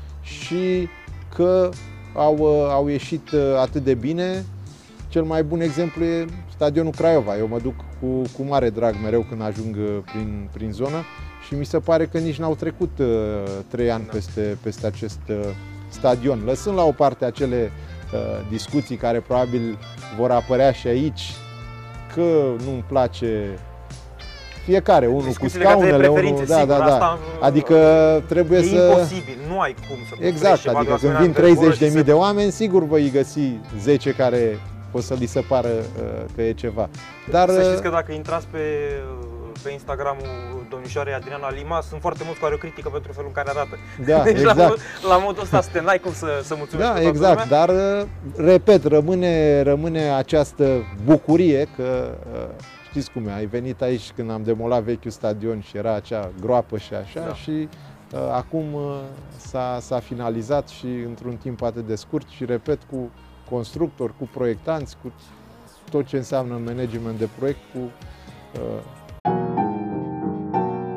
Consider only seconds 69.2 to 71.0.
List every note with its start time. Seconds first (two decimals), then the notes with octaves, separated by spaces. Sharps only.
69.25 E2 B2 F#3 A#3 F#5 G#5
69.57 G#2 E3 G#3 G5 A5
69.90 F2 C3 D#3
70.22 F#2 D#3 G#3
70.54 B2 F#3 A#3 G5 A5